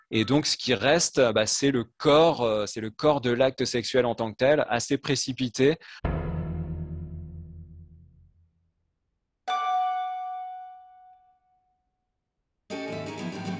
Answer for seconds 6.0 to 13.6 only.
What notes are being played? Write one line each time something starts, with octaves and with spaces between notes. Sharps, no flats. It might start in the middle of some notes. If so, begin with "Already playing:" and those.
F1 E2 D#3
F#5 D6
C#4 F#4 G4 A4 D5 D#5
D#2 G#2 E5
D#4 G#4 A#4 C#5
F3 G#3 B3 E4
F#2 A2 C4 G4 D5
E2 F#3 G3 A3 C4 F#5